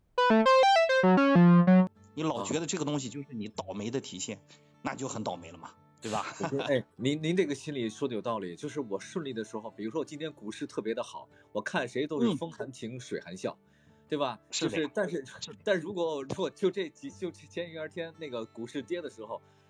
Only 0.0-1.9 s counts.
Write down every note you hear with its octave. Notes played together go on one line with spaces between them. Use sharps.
B4
A3
C5
G5
E5
C5
F#3
C#4
F3
F#3